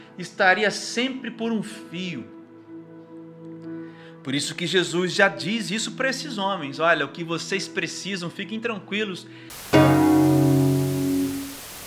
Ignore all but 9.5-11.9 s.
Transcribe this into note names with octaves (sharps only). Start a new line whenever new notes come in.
F#2 C#3 D#4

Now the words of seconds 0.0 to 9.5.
estaria sempre por um fio. Por isso que Jesus já diz isso para esses homens: olha, o que vocês precisam, fiquem tranquilos,